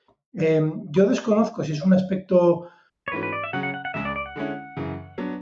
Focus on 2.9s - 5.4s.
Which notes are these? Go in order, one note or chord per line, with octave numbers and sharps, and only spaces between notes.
C#5
G#2 E3 A3 C#4 F#4 B4
B4
D5
E5
C#3 F#3 C#4 F#5
F#5
F#5
F#5
C#2 C#3 G#3 E5
D5
D5
F#5
D3 G#3 C#4 E4
F#2 C#3 E3
F#3 B3 D4